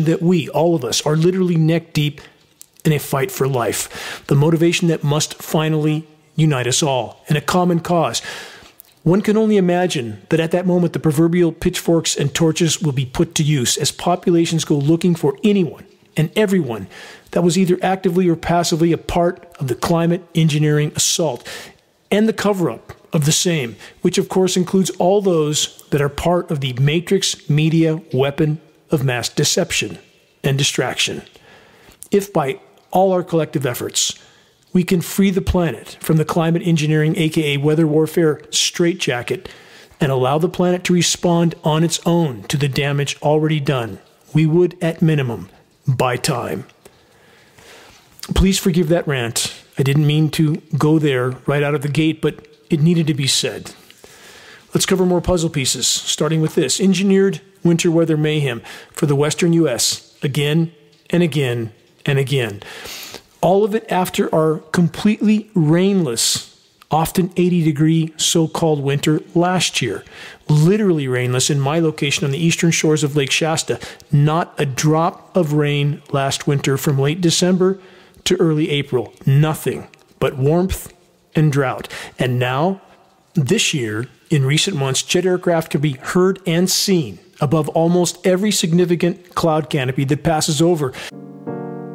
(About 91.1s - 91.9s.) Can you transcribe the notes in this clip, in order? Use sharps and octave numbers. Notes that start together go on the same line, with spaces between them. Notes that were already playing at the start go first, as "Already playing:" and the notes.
Already playing: D3 G3 A#3 C#4
D3 F#3 A#3 D4